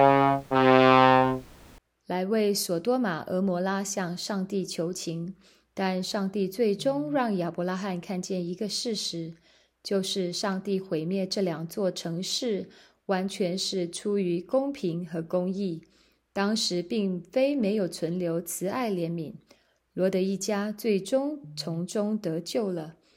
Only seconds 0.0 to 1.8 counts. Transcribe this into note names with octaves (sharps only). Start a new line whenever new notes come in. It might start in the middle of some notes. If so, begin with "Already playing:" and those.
Already playing: C#3
C3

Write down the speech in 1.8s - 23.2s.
来为索多玛、俄摩拉向上帝求情，但上帝最终让亚伯拉罕看见一个事实，就是上帝毁灭这两座城市。完全是出于公平和公义，当时并非没有存留慈爱怜悯，罗德一家最终从中得救了。